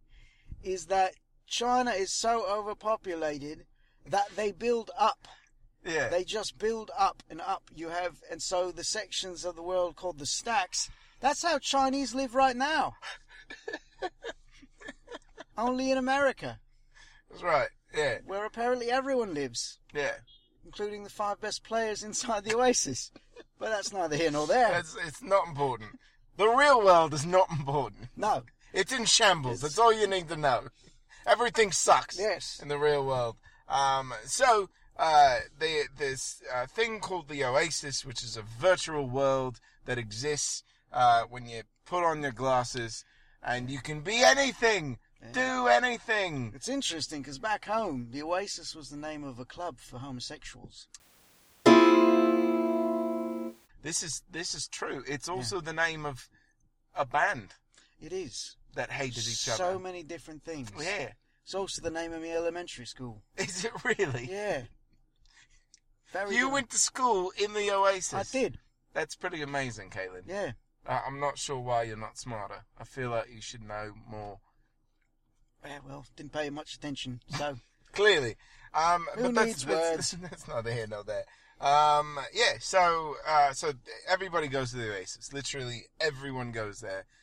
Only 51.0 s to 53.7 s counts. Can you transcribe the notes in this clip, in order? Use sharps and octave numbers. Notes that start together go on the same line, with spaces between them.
A#3 C4 E4 F4 G#4 E5